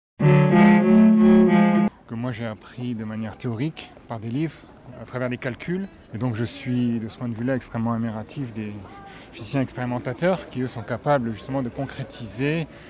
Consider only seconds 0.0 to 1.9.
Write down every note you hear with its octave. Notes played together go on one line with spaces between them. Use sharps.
D3 F#3
F3 G#3
F#3 A3
F#3 A3
F3 G#3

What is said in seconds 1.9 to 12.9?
que moi j'ai appris de manière théorique par des livres, à travers des calculs. Et donc je suis de ce point de vue-là extrêmement admiratif des physiciens expérimentateurs qui eux sont capables justement de concrétiser